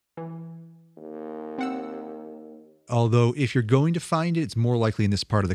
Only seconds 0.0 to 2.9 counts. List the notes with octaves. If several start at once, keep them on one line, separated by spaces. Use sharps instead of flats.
E3
D#2
C4 F#5 E6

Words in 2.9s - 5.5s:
Although, if you're going to find it, it's more likely in this part of the